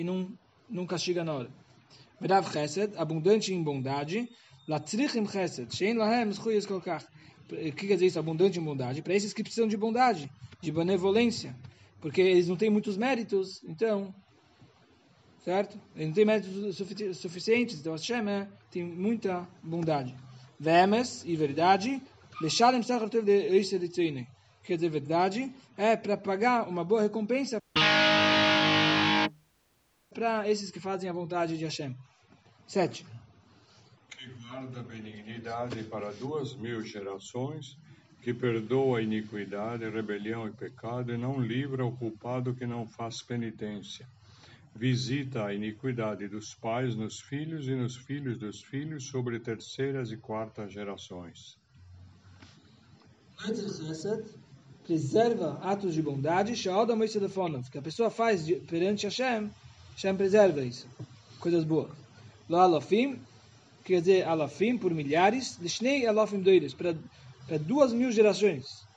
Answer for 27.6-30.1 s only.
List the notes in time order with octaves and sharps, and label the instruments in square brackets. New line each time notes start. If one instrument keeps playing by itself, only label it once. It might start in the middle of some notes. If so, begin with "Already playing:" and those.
[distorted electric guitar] D#3 G#3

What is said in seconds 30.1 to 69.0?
para esses que fazem a vontade de Hashem. Sete. Que guarda benignidade para duas mil gerações, que perdoa a iniquidade, rebelião e pecado, e não livra o culpado que não faz penitência visita a iniquidade dos pais nos filhos e nos filhos dos filhos sobre terceiras e quartas gerações. Preserva atos de bondade, que a pessoa faz perante Hashem, Hashem preserva isso, coisas boas. Lo alafim, quer dizer alafim por milhares, lishnei alafim doides, para duas mil gerações.